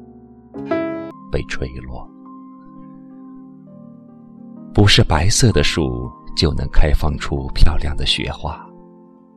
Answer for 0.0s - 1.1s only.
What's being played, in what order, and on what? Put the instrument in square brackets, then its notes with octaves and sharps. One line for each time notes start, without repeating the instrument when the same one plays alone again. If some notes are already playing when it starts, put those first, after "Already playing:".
Already playing: [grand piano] C#2 B2 A#3
C#3 G#3 C#4
[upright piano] E4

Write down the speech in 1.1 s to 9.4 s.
被吹落。不是白色的树就能开放出漂亮的雪花，